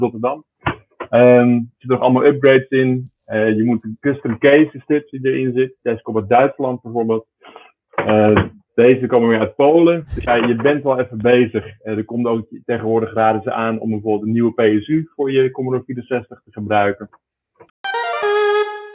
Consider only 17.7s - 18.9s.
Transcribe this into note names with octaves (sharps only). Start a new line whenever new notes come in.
G5
A#4
F5
D5
G#4